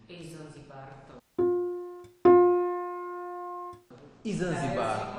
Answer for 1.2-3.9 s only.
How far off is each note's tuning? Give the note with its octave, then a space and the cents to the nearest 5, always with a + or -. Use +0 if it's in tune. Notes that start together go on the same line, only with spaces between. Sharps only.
F4 +25
F4 +25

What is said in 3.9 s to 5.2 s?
И Занзибар.